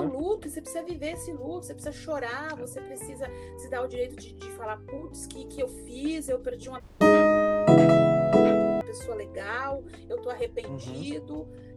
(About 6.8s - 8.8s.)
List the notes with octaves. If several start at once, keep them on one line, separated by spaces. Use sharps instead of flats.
G#3 D#4 G#4 D#5
C#3 E3 G#3 B3 E4 E5
E5
E5
G#3 B3 E4 A4 E5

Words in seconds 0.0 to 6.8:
um luto, e você precisa viver esse luto, você precisa chorar, você precisa se dar o direito de, de falar, putz, que, que eu fiz, eu perdi uma